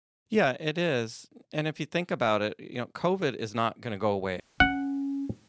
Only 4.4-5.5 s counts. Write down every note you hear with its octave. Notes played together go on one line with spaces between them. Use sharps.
C#4 F#5